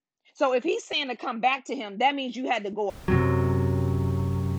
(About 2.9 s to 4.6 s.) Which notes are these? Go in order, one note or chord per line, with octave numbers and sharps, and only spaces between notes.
F#2 C3 F#3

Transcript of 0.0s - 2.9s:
So if he's saying to come back to him, that means you had to go